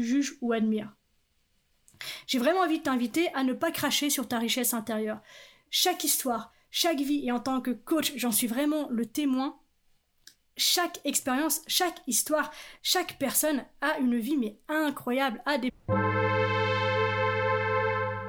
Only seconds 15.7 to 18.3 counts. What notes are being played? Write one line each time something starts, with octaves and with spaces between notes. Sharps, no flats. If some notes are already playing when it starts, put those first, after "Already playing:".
G#2 G3 A4 C5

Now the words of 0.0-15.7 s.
juges ou admires. J'ai vraiment envie de t'inviter à ne pas cracher sur ta richesse intérieure. Chaque histoire, chaque vie, et en tant que coach, j'en suis vraiment le témoin, chaque expérience, chaque histoire, chaque personne a une vie mais incroyable, a des